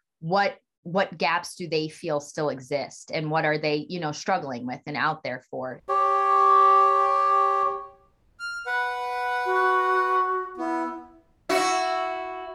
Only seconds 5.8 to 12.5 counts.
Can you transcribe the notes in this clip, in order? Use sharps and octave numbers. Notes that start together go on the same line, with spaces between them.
G4 C#5
F6
B4 F#5
F#4
B3 E4
E4 F#4